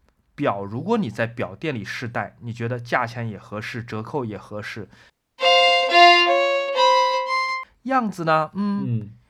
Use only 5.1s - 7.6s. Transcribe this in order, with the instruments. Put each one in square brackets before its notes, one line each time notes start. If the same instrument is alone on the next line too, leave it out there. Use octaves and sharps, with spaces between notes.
[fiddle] C5 F5
F4 F5
C#5
C5 B5
C6